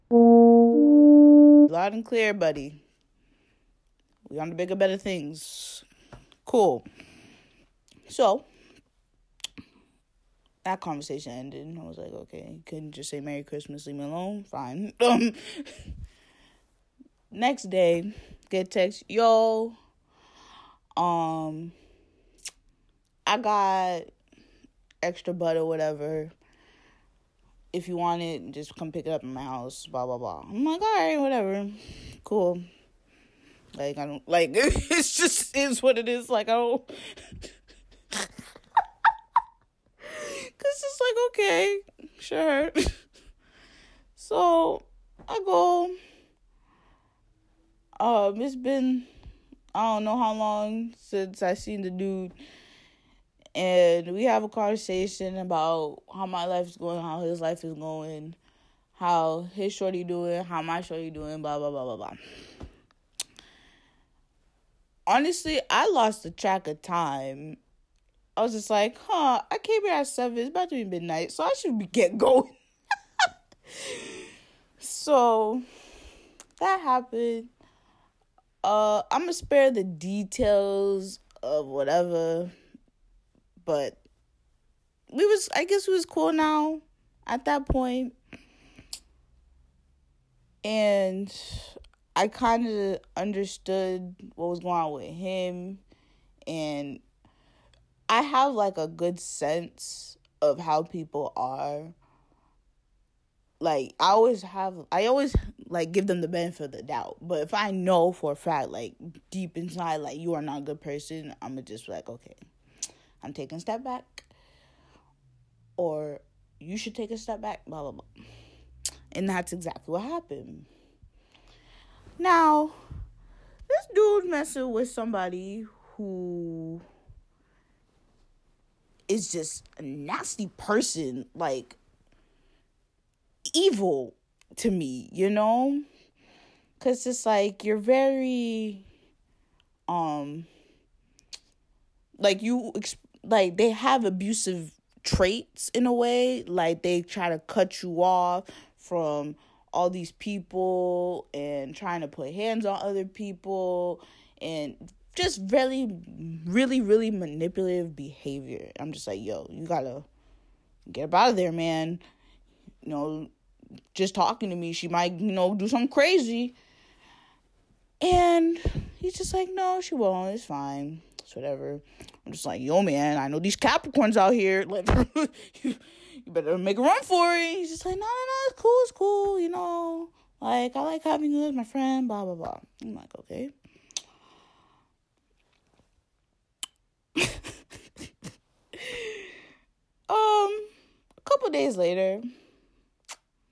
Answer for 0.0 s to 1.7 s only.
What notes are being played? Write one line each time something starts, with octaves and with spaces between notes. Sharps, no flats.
A#3
D4